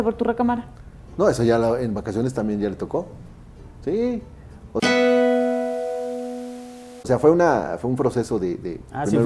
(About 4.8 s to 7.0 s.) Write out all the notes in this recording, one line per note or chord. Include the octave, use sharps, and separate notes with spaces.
B3 B4 E5 F#5